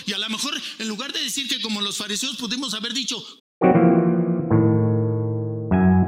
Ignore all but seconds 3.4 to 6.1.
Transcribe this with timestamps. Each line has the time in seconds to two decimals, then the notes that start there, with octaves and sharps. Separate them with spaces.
3.61 F#3 C4 D#4 F#4 G4 A#4
3.74 E3 F3 A#3
4.50 A2 D#3
5.71 F#2 E5 G#5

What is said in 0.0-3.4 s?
Y a lo mejor, en lugar de decir que como los fariseos pudimos haber dicho